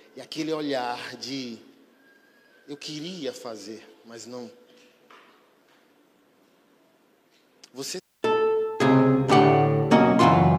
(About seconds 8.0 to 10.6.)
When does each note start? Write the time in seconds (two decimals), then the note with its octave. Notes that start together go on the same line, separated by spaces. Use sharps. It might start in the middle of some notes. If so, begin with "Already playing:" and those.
8.24 A4
8.80 C#2 C3 G#4
9.28 D2 A2 D4 G4 F#5
9.91 B1 A#3 C#4 F#4 D#5
10.19 C#2 F#2 E3 F4 F#4 C6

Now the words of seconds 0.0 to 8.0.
e aquele olhar de eu queria fazer, mas não. Você